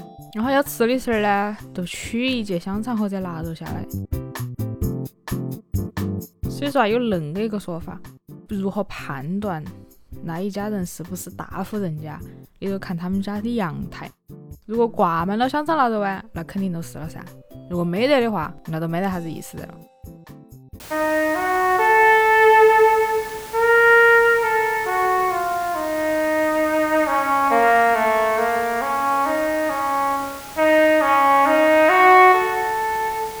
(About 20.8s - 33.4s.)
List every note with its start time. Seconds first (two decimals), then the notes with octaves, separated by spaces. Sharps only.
20.91 D#4
21.35 F#4
21.79 A4
23.55 A#4
24.43 A4
24.86 F#4
25.31 F4
25.75 D#4
27.07 C#4
27.51 A#3
27.95 A3
28.38 A#3
28.82 C#4
29.26 D#4
29.70 C#4
30.58 D#4
31.02 C#4
31.46 D#4
31.89 F#4
32.34 A4